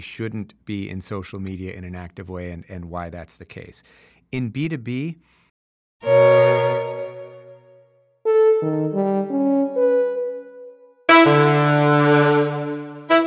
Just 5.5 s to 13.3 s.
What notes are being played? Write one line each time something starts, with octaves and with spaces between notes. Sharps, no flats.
B2 A#4 C#5
A4
D#3
G3
C#4
B4
E4
D3
E4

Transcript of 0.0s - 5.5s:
shouldn't be in social media in an active way and, and why that's the case. In B2B,